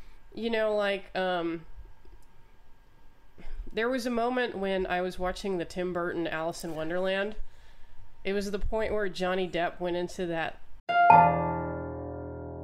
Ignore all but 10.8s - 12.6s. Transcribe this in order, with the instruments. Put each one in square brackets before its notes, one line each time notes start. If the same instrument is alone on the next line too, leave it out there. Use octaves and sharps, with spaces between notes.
[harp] F5
[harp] E1 D4 [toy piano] A5